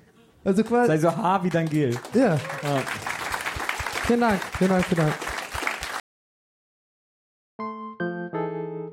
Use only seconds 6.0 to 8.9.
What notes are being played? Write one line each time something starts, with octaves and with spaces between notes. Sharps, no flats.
A3 C6
F3 A3 G6
E3 D#4 G#4 A4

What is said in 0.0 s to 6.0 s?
Also quasi. Sei so haar wie dein Gel. Ja. Vielen Dank, vielen Dank, vielen Dank.